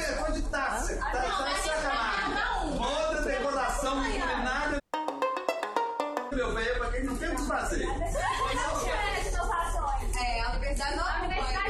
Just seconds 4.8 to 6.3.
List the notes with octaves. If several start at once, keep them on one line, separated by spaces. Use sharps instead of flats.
D#4
C#3
C5
F#4
E5
G#3
A#4
D4
B3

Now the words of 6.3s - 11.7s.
meu bem, é pra quem não tem o que fazer. É, a universidade não A universidade